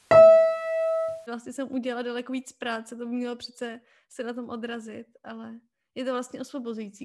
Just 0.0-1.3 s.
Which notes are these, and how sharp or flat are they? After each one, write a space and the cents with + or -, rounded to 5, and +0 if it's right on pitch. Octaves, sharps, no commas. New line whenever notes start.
E5 -25